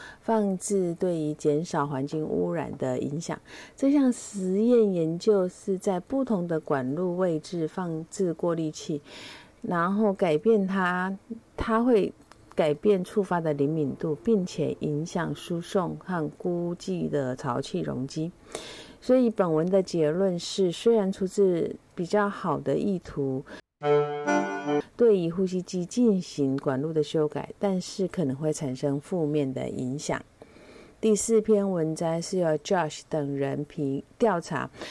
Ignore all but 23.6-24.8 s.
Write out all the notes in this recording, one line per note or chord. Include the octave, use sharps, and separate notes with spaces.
D3
G3 D4 F4
D3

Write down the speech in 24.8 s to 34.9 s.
对于呼吸机进行管路的修改，但是可能会产生负面的影响。第四篇文摘是由 Josh 等人评调查